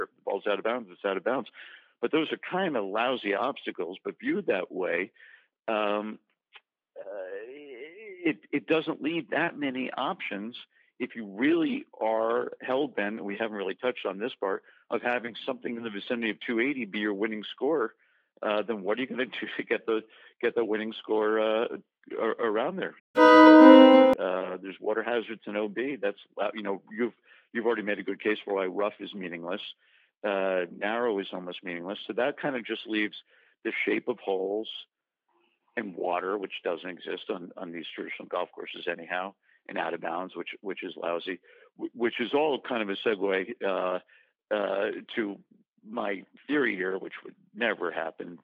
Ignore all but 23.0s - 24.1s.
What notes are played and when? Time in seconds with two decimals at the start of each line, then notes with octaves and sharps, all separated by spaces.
23.17 D#4 B4
23.61 C4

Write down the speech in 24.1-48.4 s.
Uh, there's water hazards in OB. That's you know you've you've already made a good case for why rough is meaningless, uh, narrow is almost meaningless. So that kind of just leaves the shape of holes and water, which doesn't exist on on these traditional golf courses anyhow and out of bounds, which which is lousy, which is all kind of a segue uh, uh, to my theory here, which would never happen.